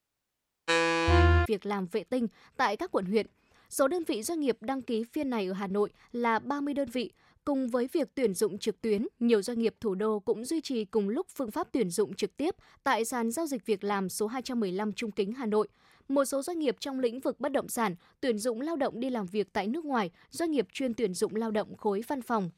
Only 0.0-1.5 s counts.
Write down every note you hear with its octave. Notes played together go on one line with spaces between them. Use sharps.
E3
E2 F4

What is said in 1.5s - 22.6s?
việc làm vệ tinh tại các quận huyện. Số đơn vị doanh nghiệp đăng ký phiên này ở Hà Nội là 30 đơn vị, Cùng với việc tuyển dụng trực tuyến, nhiều doanh nghiệp thủ đô cũng duy trì cùng lúc phương pháp tuyển dụng trực tiếp tại sàn giao dịch việc làm số 215 Trung Kính Hà Nội. Một số doanh nghiệp trong lĩnh vực bất động sản tuyển dụng lao động đi làm việc tại nước ngoài, doanh nghiệp chuyên tuyển dụng lao động khối văn phòng